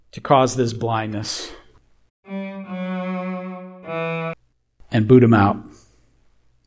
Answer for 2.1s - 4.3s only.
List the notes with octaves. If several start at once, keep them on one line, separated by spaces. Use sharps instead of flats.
G3
F#3
E3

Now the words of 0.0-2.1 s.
to cause this blindness.